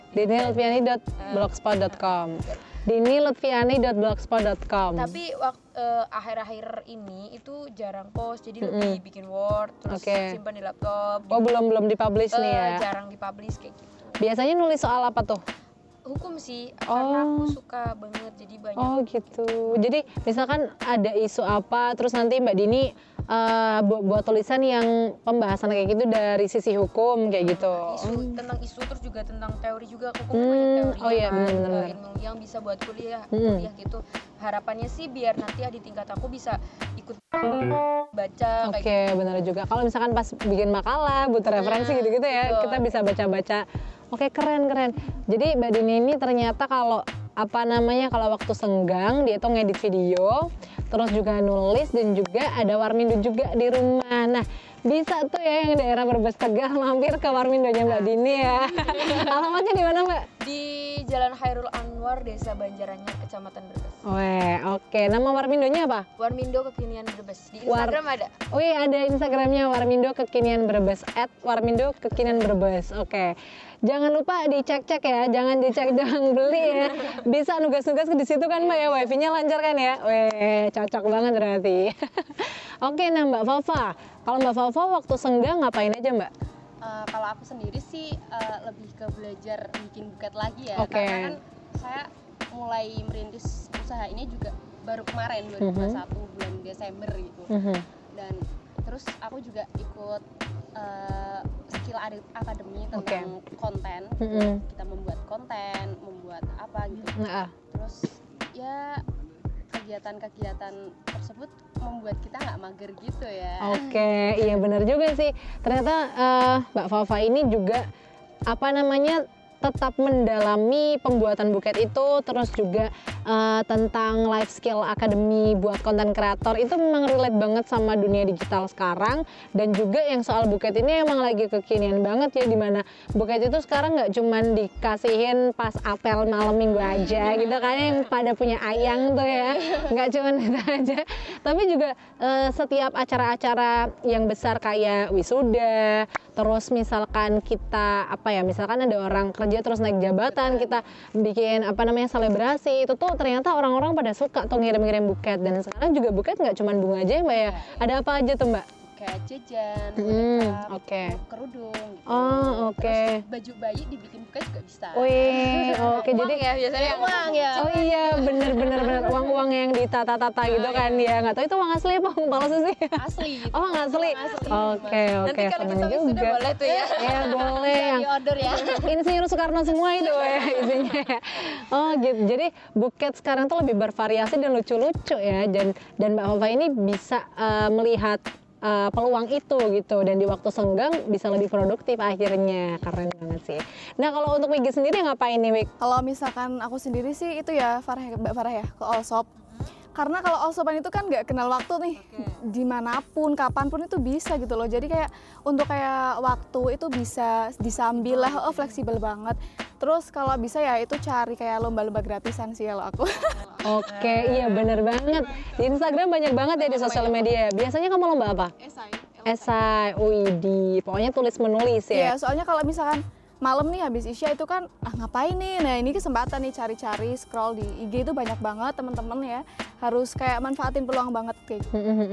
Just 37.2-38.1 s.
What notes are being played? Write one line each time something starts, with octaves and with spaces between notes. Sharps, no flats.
E4
A#3
C4
B2
D4